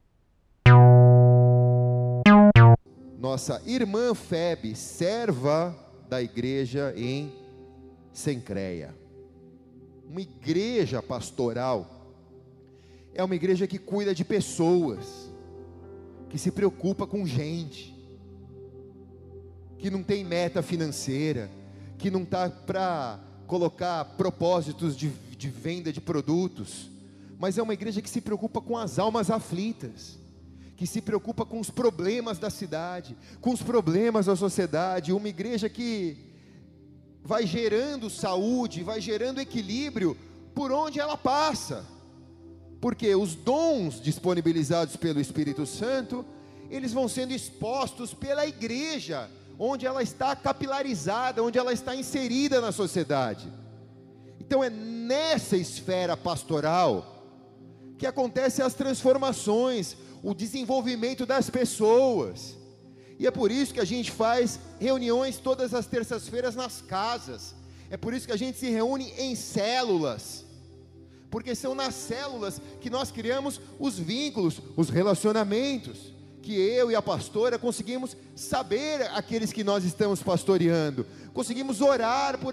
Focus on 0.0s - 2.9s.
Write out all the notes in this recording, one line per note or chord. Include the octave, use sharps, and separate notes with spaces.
B2
G#3
A#2